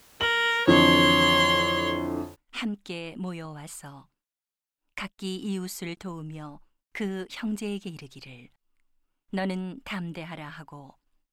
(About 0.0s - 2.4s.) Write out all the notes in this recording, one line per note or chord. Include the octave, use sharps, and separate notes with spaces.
A#4 F#7
F2 D3 E3 C#5 C6